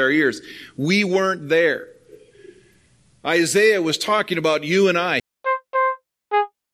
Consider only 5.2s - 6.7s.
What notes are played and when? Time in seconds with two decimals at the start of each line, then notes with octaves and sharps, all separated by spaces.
5.46 C5
5.74 C5
6.32 G#4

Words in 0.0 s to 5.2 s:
our ears. We weren't there. Isaiah was talking about you and I.